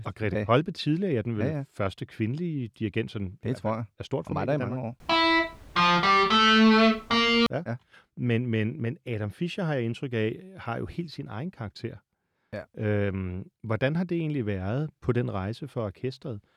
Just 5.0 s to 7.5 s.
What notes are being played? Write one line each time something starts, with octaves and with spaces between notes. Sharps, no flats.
E4
F3
G3
A3
A#3